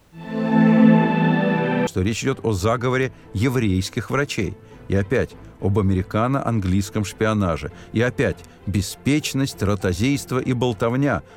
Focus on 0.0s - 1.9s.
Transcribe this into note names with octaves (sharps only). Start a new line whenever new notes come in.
E3 A3 C4 A5
E3 G3 B3
C3 E3 G3 B3 G5